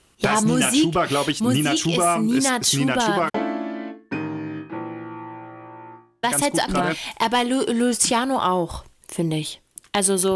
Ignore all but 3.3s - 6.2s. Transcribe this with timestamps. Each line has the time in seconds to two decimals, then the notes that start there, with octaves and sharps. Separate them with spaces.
3.34 A3 C#4 D4 E4 F4 A4
4.11 A1 D#3 D#7
4.70 A#1 E3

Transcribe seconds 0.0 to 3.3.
Da Ja, ist Nina Musik, Chuba, glaube ich. Musik Nina Chuba ist Nina ist, ist Nina Chuba.